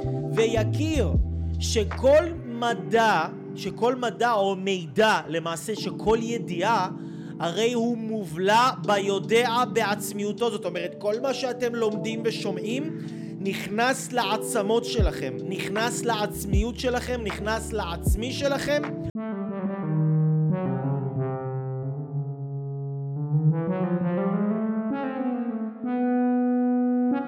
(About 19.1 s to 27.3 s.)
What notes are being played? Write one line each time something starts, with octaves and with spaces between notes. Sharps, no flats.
A3
G3
G3
F#3
G3
D#3
F#3
C3
C#3
C3
C3
C#3
D3
C#3
D3
D#3
E3
F#3
F3
F3
G3
G#3
A3
C#4
C4
B3
A#3
A3
B3
C#4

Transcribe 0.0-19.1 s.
ויכיר שכל מדע, שכל מדע או מידע למעשה שכל ידיעה הרי הוא מובלע ביודע בעצמיותו זאת אומרת כל מה שאתם לומדים ושומעים נכנס לעצמות שלכם, נכנס לעצמיות שלכם, נכנס לעצמי שלכם